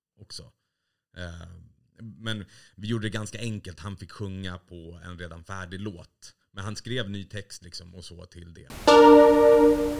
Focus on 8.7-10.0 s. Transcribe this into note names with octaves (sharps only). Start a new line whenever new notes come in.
D4 A#4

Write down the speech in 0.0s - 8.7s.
också. Eh, men vi gjorde det ganska enkelt. Han fick sjunga på en redan färdig låt. Men han skrev ny text liksom och så till det.